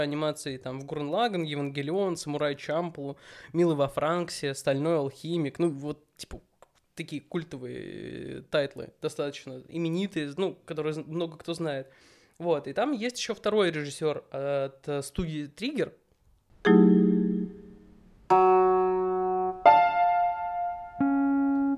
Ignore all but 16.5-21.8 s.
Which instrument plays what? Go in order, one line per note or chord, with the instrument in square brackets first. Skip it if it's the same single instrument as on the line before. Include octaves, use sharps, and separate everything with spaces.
[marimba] F#3 A3 D#4 E4 G4 G#4
[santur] F#3
[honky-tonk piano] F5 A5
[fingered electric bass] C#4